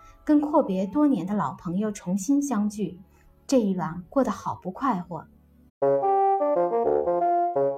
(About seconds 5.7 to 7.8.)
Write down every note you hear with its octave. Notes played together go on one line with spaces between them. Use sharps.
C#3
G4
D4
F3
A#3
D2
F3
F4
C#3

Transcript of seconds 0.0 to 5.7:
跟阔别多年的老朋友重新相聚。这一晚过得好不快活。